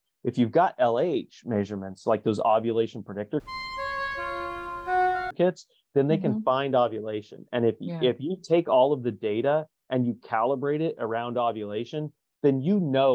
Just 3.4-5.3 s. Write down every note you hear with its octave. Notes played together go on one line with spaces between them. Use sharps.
C6
C#5
C#5
F4
F#4
F5